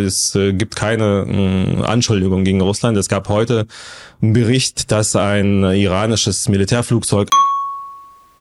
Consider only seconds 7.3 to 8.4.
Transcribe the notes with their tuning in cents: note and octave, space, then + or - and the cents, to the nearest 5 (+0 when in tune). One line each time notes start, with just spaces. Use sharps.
C#6 +0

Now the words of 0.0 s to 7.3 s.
es äh, gibt keine äh, Anschuldigung gegen Russland. Es gab heute einen Bericht, dass ein iranisches Militärflugzeug